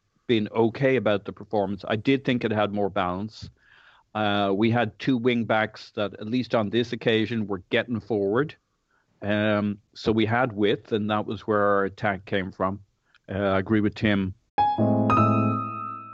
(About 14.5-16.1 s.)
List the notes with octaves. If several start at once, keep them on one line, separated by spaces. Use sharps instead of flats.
G#5
A2 G#3 C4
D#6
A2 G#3 C4 E6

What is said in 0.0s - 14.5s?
been okay about the performance. I did think it had more balance. Uh, we had two wing backs that, at least on this occasion, were getting forward. Um, so we had width, and that was where our attack came from. Uh, I agree with Tim.